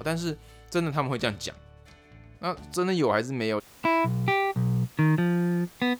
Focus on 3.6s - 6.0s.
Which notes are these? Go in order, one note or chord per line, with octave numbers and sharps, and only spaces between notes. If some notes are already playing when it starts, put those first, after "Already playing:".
E4
B1
G4
B1
D#3
F3
B3